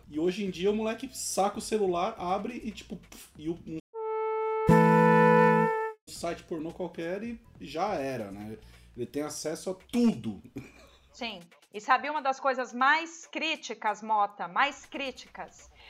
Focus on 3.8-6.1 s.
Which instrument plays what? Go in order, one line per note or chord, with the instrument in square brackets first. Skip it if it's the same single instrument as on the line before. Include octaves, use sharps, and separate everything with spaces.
[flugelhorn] A4
[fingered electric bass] E3 A3 [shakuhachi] A4 [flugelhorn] B4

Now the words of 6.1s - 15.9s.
site pornô qualquer e já era, né? Ele tem acesso a tudo. Sim. E sabe uma das coisas mais críticas, Mota, mais críticas,